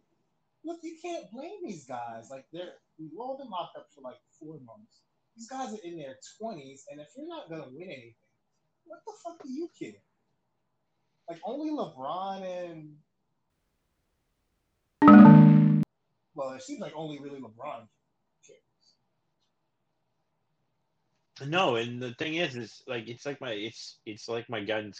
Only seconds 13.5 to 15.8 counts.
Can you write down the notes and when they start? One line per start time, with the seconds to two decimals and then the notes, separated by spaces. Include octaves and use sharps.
15.02 D4
15.08 G#3
15.13 A#3
15.19 G3
15.25 D#3